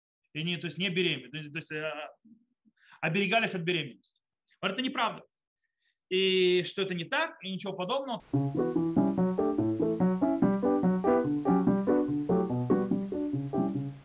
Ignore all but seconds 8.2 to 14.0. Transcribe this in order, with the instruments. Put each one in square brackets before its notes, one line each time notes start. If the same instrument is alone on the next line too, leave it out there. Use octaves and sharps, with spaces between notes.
[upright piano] C#3
E3 B3 F#4
E3
G3 C#4 E4
F#3
A3 D4 G4
A2
E3 A3
F#3
C#4 E4
G3
B3 D4 G4
F#3
B3 E4 G4
D3
F#3 C#4 G4
G3
B3 D4 F#4
D3
F#3 A3 E4 G4
B2
G3 B3 F#4
G3
D4 F#4
C#3
G3 C#4 E4 G4
C#3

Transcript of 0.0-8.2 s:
И не, то есть не беременны, то есть э, оберегались от беременности. Но это неправда. И что это не так, и ничего подобного.